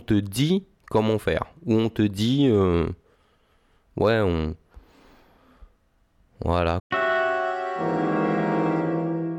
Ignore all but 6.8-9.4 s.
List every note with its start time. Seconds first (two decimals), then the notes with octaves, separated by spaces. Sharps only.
6.92 C#4 F#4 G4 E5
7.78 G#1 G#2 E3 A#3